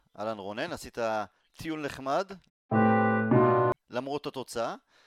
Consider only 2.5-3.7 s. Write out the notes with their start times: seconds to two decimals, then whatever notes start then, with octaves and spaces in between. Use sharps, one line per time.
2.71 A2 C4 G4 B4
3.31 B2 G3 B3 D4 F4